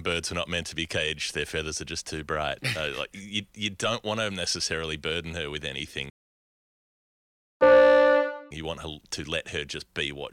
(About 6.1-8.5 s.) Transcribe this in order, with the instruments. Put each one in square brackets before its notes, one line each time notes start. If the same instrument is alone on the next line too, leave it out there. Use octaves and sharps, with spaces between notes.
[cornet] D4 [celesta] C5